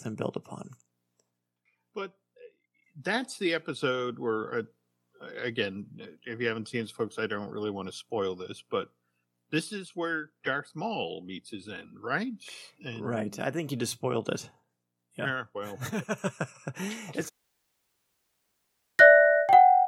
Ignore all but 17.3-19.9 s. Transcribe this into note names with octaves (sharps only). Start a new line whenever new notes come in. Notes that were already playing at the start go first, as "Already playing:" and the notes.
D5 E5 F#6 A#6
F#5 G5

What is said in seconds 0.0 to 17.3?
and build upon. But that's the episode where, uh, again, if you haven't seen it, folks, I don't really want to spoil this, but this is where Darth Maul meets his end, right? And, right. I think you just spoiled it. Yeah. well, it's